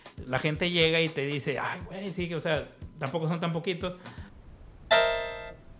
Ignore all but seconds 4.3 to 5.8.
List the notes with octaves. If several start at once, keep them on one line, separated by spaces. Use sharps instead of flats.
A#4 C5 D#5 E5 A5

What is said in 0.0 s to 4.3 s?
la gente llega y te dice, ay, güey, sí, o sea, tampoco son tan poquitos